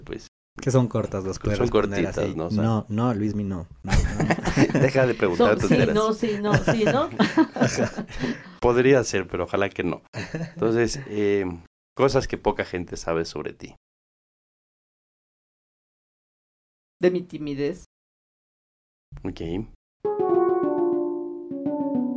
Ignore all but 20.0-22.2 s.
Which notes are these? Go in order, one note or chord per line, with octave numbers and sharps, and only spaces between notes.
G#4
F#4
F4
F#4
F#4
D4
F4
D4
C#4
D4
C#4
B3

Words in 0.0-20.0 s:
pues, Que son cortas las puedes Son cortitas, así. ¿no? O sea- No, no, Luismi, no. No, no. deja de preguntar Son- sí, no, sí, no, sí, no. Podría ser, pero ojalá que no. Entonces, eh, cosas que poca gente sabe sobre ti. De mi timidez. Ok.